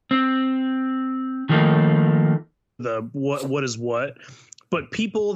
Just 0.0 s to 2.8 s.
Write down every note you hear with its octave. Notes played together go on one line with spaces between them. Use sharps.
C4
D#3 F3 A3 A#3 D#4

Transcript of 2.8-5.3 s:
the what what is what. But people